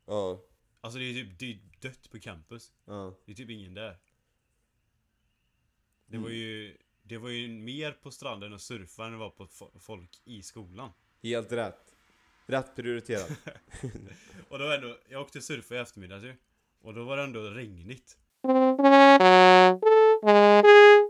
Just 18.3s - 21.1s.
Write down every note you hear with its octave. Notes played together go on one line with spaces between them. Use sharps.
C4
C#4
F#3
A4
G#3
G#4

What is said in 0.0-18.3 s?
Ja. Alltså det är typ det är dött på campus. Ja. Det är typ ingen där. Det Mm. var ju Det var ju mer på stranden och surfa än det var på fo- folk i skolan. Helt rätt. Rätt prioriterat. Och då ändå, jag åkte surfa i eftermiddags ju. Och då var det ändå regnigt.